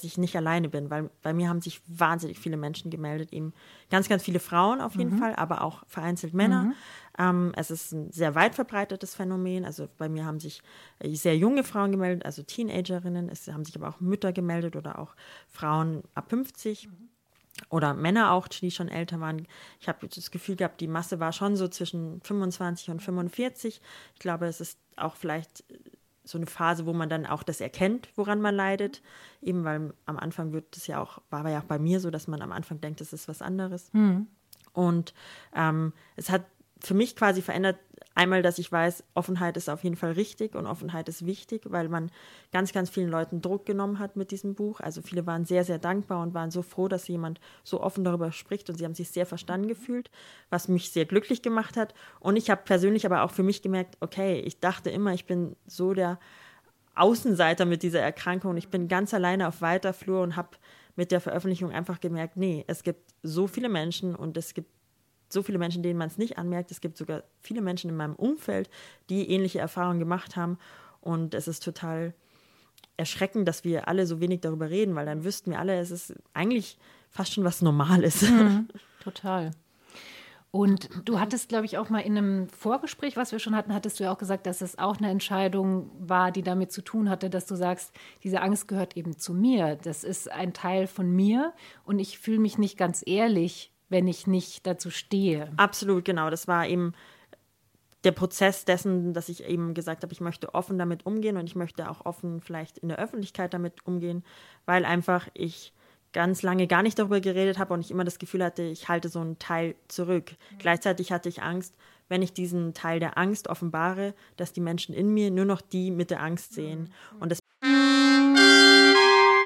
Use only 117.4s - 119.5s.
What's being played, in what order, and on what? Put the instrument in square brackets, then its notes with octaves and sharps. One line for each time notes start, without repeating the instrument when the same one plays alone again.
[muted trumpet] C4 [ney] C#4
[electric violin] G4 [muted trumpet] F5 [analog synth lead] G6
[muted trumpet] G#5 [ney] A#5 [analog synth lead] C6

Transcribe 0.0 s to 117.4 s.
ich nicht alleine bin, weil bei mir haben sich wahnsinnig viele Menschen gemeldet, eben ganz, ganz viele Frauen auf jeden mhm. Fall, aber auch vereinzelt Männer. Mhm. Ähm, es ist ein sehr weit verbreitetes Phänomen. Also bei mir haben sich äh, sehr junge Frauen gemeldet, also Teenagerinnen. Es haben sich aber auch Mütter gemeldet oder auch Frauen ab 50. Mhm oder Männer auch, die schon älter waren. Ich habe das Gefühl gehabt, die Masse war schon so zwischen 25 und 45. Ich glaube, es ist auch vielleicht so eine Phase, wo man dann auch das erkennt, woran man leidet. Eben weil am Anfang wird es ja auch, war ja auch bei mir so, dass man am Anfang denkt, es ist was anderes. Mhm. Und ähm, es hat für mich quasi verändert, einmal, dass ich weiß, Offenheit ist auf jeden Fall richtig und Offenheit ist wichtig, weil man ganz, ganz vielen Leuten Druck genommen hat mit diesem Buch. Also viele waren sehr, sehr dankbar und waren so froh, dass jemand so offen darüber spricht und sie haben sich sehr verstanden gefühlt, was mich sehr glücklich gemacht hat. Und ich habe persönlich aber auch für mich gemerkt, okay, ich dachte immer, ich bin so der Außenseiter mit dieser Erkrankung. Ich bin ganz alleine auf weiter Flur und habe mit der Veröffentlichung einfach gemerkt, nee, es gibt so viele Menschen und es gibt so viele Menschen, denen man es nicht anmerkt. Es gibt sogar viele Menschen in meinem Umfeld, die ähnliche Erfahrungen gemacht haben. Und es ist total erschreckend, dass wir alle so wenig darüber reden, weil dann wüssten wir alle, es ist eigentlich fast schon was Normales. Mhm, total. Und du hattest, glaube ich, auch mal in einem Vorgespräch, was wir schon hatten, hattest du ja auch gesagt, dass es auch eine Entscheidung war, die damit zu tun hatte, dass du sagst, diese Angst gehört eben zu mir. Das ist ein Teil von mir und ich fühle mich nicht ganz ehrlich, wenn ich nicht dazu stehe. Absolut, genau. Das war eben der Prozess dessen, dass ich eben gesagt habe, ich möchte offen damit umgehen und ich möchte auch offen vielleicht in der Öffentlichkeit damit umgehen, weil einfach ich ganz lange gar nicht darüber geredet habe und ich immer das Gefühl hatte, ich halte so einen Teil zurück. Mhm. Gleichzeitig hatte ich Angst, wenn ich diesen Teil der Angst offenbare, dass die Menschen in mir nur noch die mit der Angst sehen. Mhm. Und das